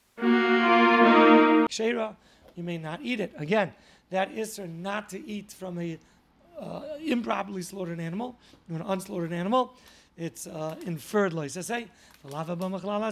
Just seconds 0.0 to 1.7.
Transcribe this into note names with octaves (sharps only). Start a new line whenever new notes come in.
A#3 F#4
F4
A#3 D#4